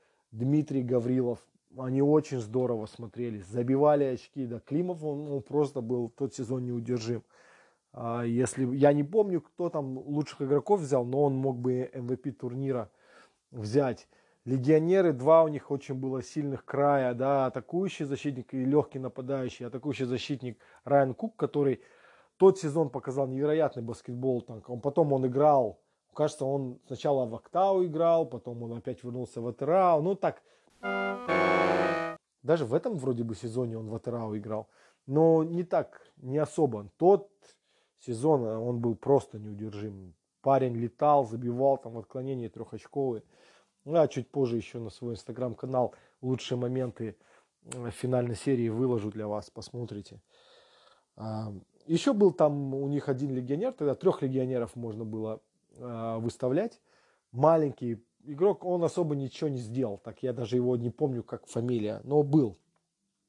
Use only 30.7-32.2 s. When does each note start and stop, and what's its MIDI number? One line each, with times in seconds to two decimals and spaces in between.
30.84 31.13 55
30.84 31.27 59
30.84 31.11 77
31.28 31.95 42
31.28 32.09 52
31.28 31.94 53
31.28 31.67 85
31.82 32.13 75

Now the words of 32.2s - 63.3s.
даже в этом вроде бы сезоне он в Атерау играл. Но не так, не особо. Тот сезон он был просто неудержим. Парень летал, забивал там отклонения трехочковые. Ну, а чуть позже еще на свой инстаграм-канал лучшие моменты э, финальной серии выложу для вас, посмотрите. А, еще был там у них один легионер, тогда трех легионеров можно было э, выставлять. Маленький игрок, он особо ничего не сделал, так я даже его не помню как фамилия, но был.